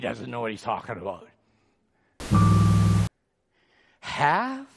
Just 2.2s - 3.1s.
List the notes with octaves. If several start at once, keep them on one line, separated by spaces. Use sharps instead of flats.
C2 G#2 E3 F#3 D6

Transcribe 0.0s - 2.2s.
doesn't know what he's talking about.